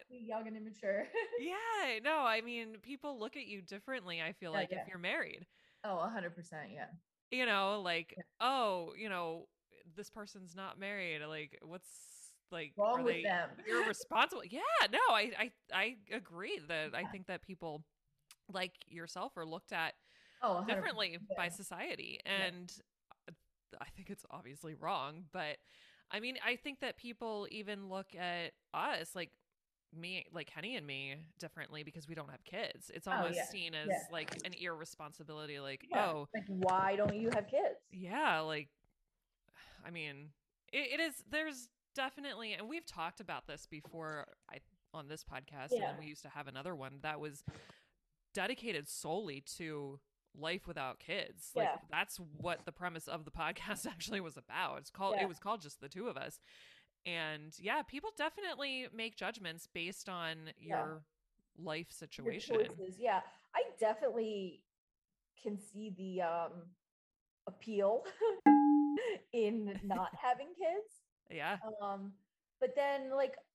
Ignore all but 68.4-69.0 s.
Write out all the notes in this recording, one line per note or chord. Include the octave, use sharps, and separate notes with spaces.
D4